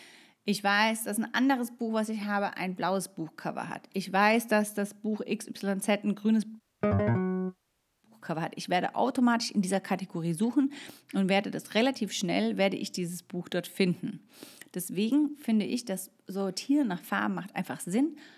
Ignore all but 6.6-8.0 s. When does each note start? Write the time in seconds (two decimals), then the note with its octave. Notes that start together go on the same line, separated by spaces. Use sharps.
6.83 G#3
6.91 G2
6.99 G#3
7.07 A#2
7.15 F#3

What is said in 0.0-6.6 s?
Ich weiß, dass ein anderes Buch, was ich habe, ein blaues Buchcover hat. Ich weiß, dass das Buch XYZ ein grünes